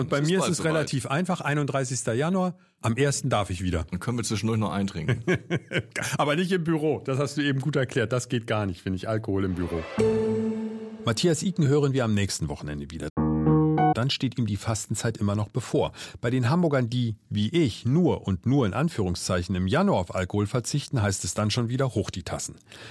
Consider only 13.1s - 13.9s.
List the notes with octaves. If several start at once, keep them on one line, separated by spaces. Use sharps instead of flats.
D#2
D#3
D#3 F#5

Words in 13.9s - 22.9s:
Dann steht ihm die Fastenzeit immer noch bevor. Bei den Hamburgern, die, wie ich, nur und nur in Anführungszeichen im Januar auf Alkohol verzichten, heißt es dann schon wieder hoch die Tassen.